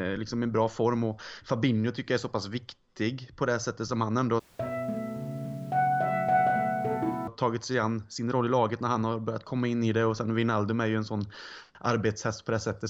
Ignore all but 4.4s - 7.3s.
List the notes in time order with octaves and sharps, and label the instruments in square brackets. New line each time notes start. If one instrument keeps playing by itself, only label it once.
[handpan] B2 E5
A3
C#3
F#3 A3
C#3 F#5
F#3 A3 E5
B2 F#5
E5
A3
B2 A4
E4